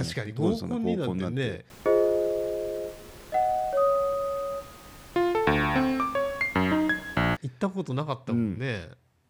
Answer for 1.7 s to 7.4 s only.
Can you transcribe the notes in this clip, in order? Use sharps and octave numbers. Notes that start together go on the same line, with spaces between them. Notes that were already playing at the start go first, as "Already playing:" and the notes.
F4 G#4 C5 D#5
D#5 F#5
C#5 D#6
F4
A4
D2
C4
D6
C#5
C7
F#2
D#4
G#6
A#1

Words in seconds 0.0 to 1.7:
確かに合コンになんて。